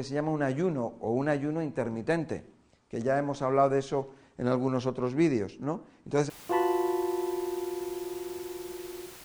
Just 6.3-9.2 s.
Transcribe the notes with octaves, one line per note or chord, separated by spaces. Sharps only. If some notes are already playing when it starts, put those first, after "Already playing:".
F4 F#4 B4 A5 B5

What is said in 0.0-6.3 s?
se llama un ayuno o un ayuno intermitente, que ya hemos hablado de eso en algunos otros vídeos, ¿no? Entonces